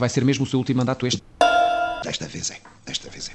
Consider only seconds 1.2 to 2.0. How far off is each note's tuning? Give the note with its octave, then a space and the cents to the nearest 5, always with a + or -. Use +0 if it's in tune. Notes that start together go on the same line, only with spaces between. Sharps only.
E4 +0 F5 +0